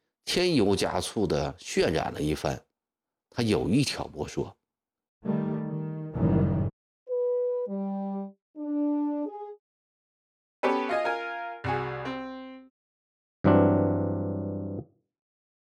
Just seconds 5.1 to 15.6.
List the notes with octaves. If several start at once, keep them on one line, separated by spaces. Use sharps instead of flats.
D#3 G3 A3
D#3
F#1 F#2 A2 D#3 E3 G3
B4
G3
D4
G#4
B3 C#4 G4 A4 B4
F4 D#5 G#5
F4 A#4 G#5
C2 F#4 G#4
C4
G2 E3 F#3 C4 D4